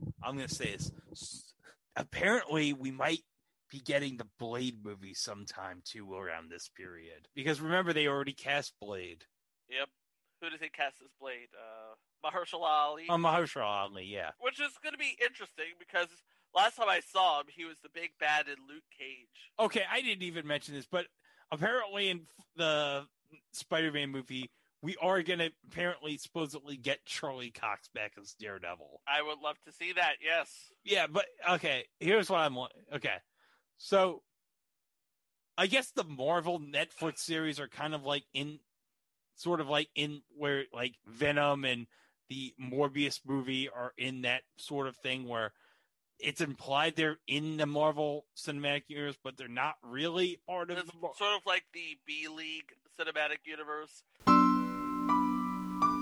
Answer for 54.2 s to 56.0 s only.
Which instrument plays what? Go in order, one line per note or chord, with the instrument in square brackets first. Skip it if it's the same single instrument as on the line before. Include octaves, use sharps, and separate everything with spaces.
[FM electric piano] F#3 B3 D4 [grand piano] C6 E6
[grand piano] B5 D6
D6